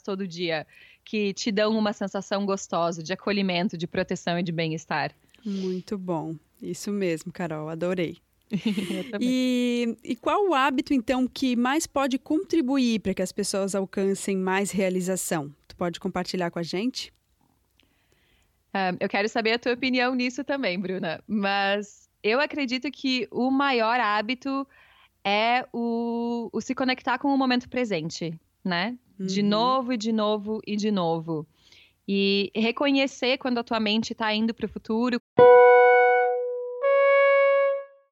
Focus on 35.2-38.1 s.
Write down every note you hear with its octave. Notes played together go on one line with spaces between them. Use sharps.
B4 F#5
C#5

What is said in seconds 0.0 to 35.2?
todo dia, que te dão uma sensação gostosa de acolhimento, de proteção e de bem-estar. Muito bom. Isso mesmo, Carol. Adorei. e, e qual o hábito, então, que mais pode contribuir para que as pessoas alcancem mais realização? Tu pode compartilhar com a gente? Um, eu quero saber a tua opinião nisso também, Bruna. Mas eu acredito que o maior hábito é o, o se conectar com o momento presente, né? Uhum. De novo e de novo e de novo. E reconhecer quando a tua mente está indo para o futuro,